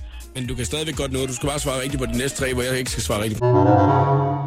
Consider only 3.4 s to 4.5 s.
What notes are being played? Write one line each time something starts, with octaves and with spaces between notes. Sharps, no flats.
B2
G2
G#2
G2
C#3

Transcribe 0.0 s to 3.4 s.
Men du kan stadigvæk godt nå. Du skal bare svare rigtigt på de næste tre, hvor jeg ikke skal svare rigtigt